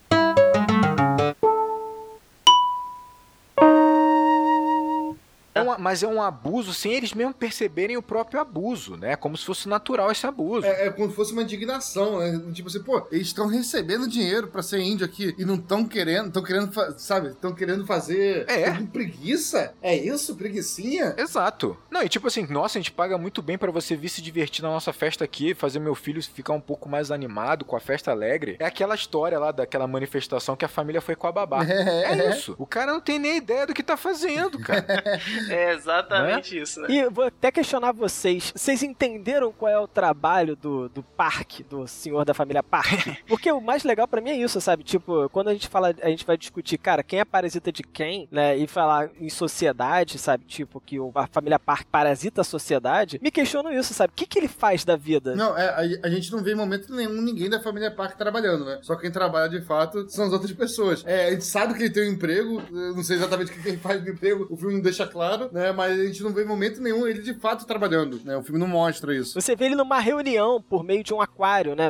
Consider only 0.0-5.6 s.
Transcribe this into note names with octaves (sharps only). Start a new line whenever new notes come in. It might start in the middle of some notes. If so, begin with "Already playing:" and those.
E4
C#5
G#3
A3
D#3
C#3
D3
A4
B5
D#4 C#5 A#5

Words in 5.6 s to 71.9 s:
É. é uma, mas é um abuso sem eles mesmo perceberem o próprio abuso, né? Como se fosse natural esse abuso. É, é como se fosse uma indignação, né? Tipo assim, pô, eles estão recebendo dinheiro para ser índio aqui e não estão querendo, estão querendo, sabe? Estão querendo fazer. É. Preguiça? É isso? Preguiçinha? Exato. Não, e tipo assim, nossa, a gente paga muito bem para você vir se divertir na nossa festa aqui, fazer meu filho ficar um pouco mais animado com a festa alegre. É aquela história lá daquela manifestação que a família foi com a babá. É, é isso. O cara não tem nem ideia do que tá fazendo, cara. é exatamente é? isso, né? E vou até questionar vocês. Vocês entenderam qual é o trabalho do, do parque, do senhor da família Parque? Porque o mais legal para mim é isso, sabe? Tipo, quando a gente fala, a gente vai discutir, cara, quem é parasita de quem, né? E falar em sociedade, sabe? Tipo, que a família Parque parasita a sociedade. Me questiono isso, sabe? O que, que ele faz da vida? Não, é, a, a gente não vê em momento nenhum ninguém da família Parque trabalhando, né? Só quem trabalha de fato são as outras pessoas. É, a gente sabe que ele tem um emprego, não sei exatamente o que ele faz no emprego, o filme não deixa claro, né? Mas a gente não vê em momento nenhum ele de fato trabalhando, né? O filme não mostra isso. Você vê ele numa reunião por meio de um aquário, né?